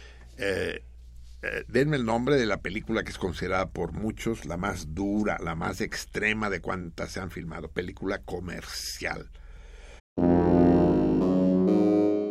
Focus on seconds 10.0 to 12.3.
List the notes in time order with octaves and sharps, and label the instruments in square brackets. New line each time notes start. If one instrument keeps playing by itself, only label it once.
[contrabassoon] G#1 [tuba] F2
[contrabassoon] F#2 [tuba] F#3
[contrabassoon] G#2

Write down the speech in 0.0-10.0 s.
Eh, eh, denme el nombre de la película que es considerada por muchos la más dura, la más extrema de cuantas se han filmado. Película comercial.